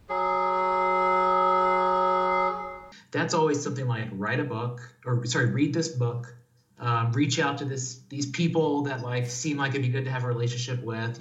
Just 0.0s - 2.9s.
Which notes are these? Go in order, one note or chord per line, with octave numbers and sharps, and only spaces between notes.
F#3 G#4